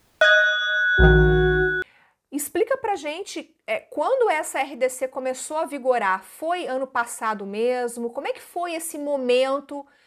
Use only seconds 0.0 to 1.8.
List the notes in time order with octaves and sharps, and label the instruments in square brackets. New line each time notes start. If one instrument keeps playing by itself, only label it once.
[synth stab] D#5 [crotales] F#6 G#6
[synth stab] A#1 D#3 [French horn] F#4